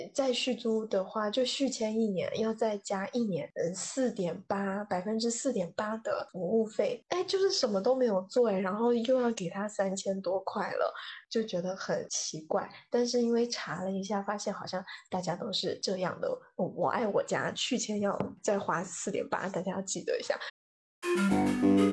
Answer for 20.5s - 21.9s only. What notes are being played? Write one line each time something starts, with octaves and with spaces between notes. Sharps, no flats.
F4
G3
G1 F#5
B3
G2
G#4